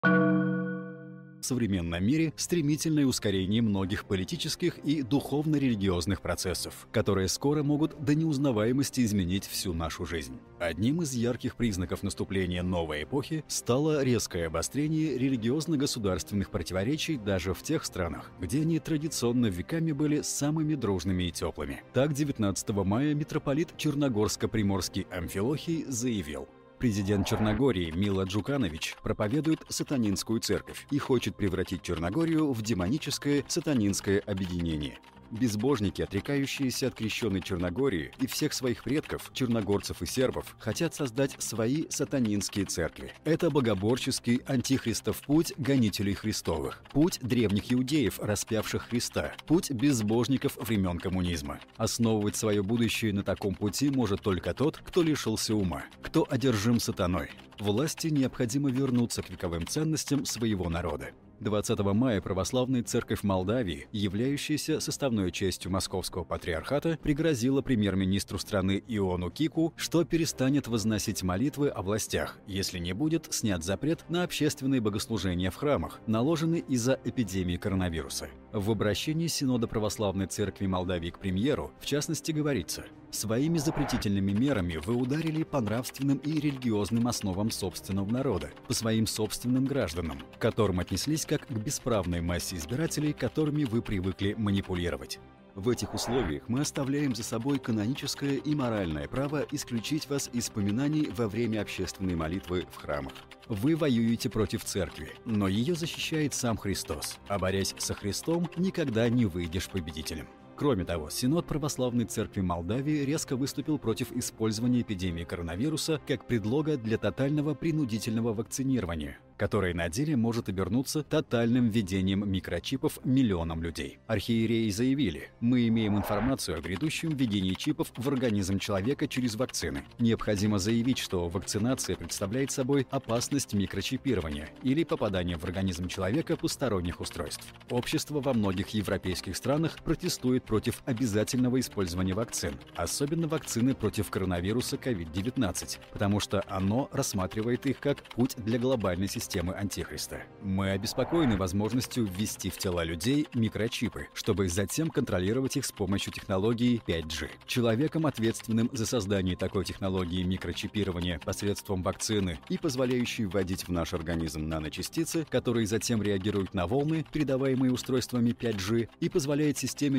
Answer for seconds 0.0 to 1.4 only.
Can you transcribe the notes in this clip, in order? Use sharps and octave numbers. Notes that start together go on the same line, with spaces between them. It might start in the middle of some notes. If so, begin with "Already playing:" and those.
C#3 F#3 D#4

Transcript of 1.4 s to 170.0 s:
современном мире стремительное ускорение многих политических и духовно-религиозных процессов, которые скоро могут до неузнаваемости изменить всю нашу жизнь. Одним из ярких признаков наступления новой эпохи стало резкое обострение религиозно-государственных противоречий даже в тех странах, где они традиционно веками были самыми дружными и теплыми. Так, 19 мая митрополит Черногорско-Приморский Амфилохий заявил, Президент Черногории Мила Джуканович проповедует сатанинскую церковь и хочет превратить Черногорию в демоническое сатанинское объединение безбожники, отрекающиеся от крещенной Черногории и всех своих предков, черногорцев и сербов, хотят создать свои сатанинские церкви. Это богоборческий антихристов путь гонителей Христовых, путь древних иудеев, распявших Христа, путь безбожников времен коммунизма. Основывать свое будущее на таком пути может только тот, кто лишился ума, кто одержим сатаной. Власти необходимо вернуться к вековым ценностям своего народа. 20 мая православная церковь Молдавии, являющаяся составной частью Московского патриархата, пригрозила премьер-министру страны Иону Кику, что перестанет возносить молитвы о властях, если не будет снят запрет на общественные богослужения в храмах, наложенный из-за эпидемии коронавируса. В обращении Синода Православной Церкви Молдавии к премьеру, в частности, говорится «Своими запретительными мерами вы ударили по нравственным и религиозным основам собственного народа, по своим собственным гражданам, к которым отнеслись как к бесправной массе избирателей, которыми вы привыкли манипулировать. В этих условиях мы оставляем за собой каноническое и моральное право исключить вас из поминаний во время общественной молитвы в храмах. Вы воюете против церкви, но ее защищает сам Христос, а борясь со Христом, никогда не выйдешь победителем. Кроме того, Синод Православной Церкви Молдавии резко выступил против использования эпидемии коронавируса как предлога для тотального принудительного вакцинирования– которое на деле может обернуться тотальным введением микрочипов миллионам людей. Архиереи заявили, мы имеем информацию о грядущем введении чипов в организм человека через вакцины. Необходимо заявить, что вакцинация представляет собой опасность микрочипирования или попадания в организм человека посторонних устройств. Общество во многих европейских странах протестует против обязательного использования вакцин, особенно вакцины против коронавируса COVID-19, потому что оно рассматривает их как путь для глобальной системы системы Антихриста. Мы обеспокоены возможностью ввести в тела людей микрочипы, чтобы затем контролировать их с помощью технологии 5G. Человеком, ответственным за создание такой технологии микрочипирования посредством вакцины и позволяющей вводить в наш организм наночастицы, которые затем реагируют на волны, передаваемые устройствами 5G, и позволяет системе